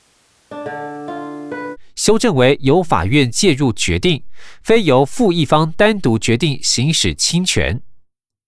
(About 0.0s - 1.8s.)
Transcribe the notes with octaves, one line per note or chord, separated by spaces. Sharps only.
D4
D3
F4
B4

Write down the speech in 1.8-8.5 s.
修正为由法院介入决定，非由父一方单独决定行使亲权。